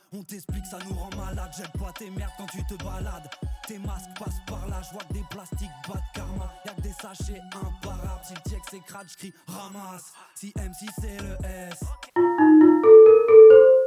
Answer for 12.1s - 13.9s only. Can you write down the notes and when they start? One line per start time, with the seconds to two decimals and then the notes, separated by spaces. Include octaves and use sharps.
12.16 F4
12.38 D#4
12.61 F4
12.84 A4
13.06 A#4
13.28 A4
13.50 C5